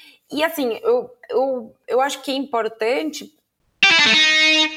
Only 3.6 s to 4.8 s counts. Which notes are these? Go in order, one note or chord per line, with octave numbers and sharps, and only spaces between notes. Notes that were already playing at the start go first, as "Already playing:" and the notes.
G4
E4
D4
A3
D#4